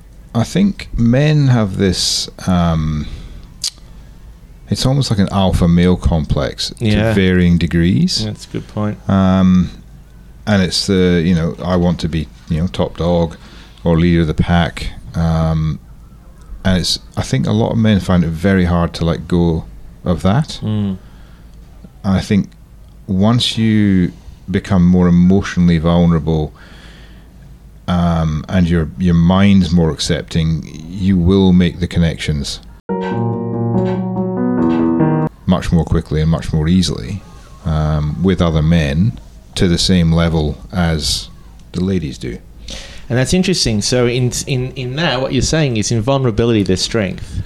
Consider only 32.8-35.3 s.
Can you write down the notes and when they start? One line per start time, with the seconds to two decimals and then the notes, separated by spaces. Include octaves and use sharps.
32.89 F#3 A#4
33.11 A#2
33.32 A#2
33.53 A#2
33.74 F#3
33.95 F#3
34.16 F#3
34.37 B3
34.57 E2
34.79 E2
35.00 D#3